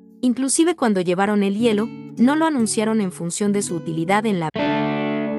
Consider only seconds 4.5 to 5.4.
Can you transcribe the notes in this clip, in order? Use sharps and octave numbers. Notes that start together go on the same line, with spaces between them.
A3 D4